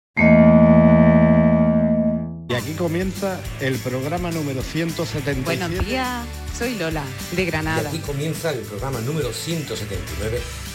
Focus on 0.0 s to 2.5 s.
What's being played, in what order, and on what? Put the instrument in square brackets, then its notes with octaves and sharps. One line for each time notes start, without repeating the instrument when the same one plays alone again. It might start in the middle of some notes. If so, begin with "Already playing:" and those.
[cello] E2 [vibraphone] A3 A#3 D#5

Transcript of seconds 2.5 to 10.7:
Y aquí comienza el programa número 177. Buenos días, soy Lola, de Granada. Y aquí comienza el programa número 179